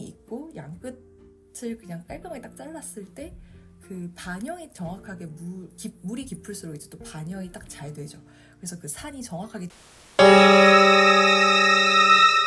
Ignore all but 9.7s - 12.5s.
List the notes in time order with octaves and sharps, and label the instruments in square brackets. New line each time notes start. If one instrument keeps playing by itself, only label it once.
[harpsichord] G3 [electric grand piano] G#4 C#5 [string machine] D#6 E6 A#6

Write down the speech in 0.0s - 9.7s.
있고 양끝을 그냥 깔끔하게 딱 잘랐을 때그 반영이 정확하게 물, 깊, 물이 깊을수록 이제 또 반영이 딱잘 되죠. 그래서 그 산이 정확하게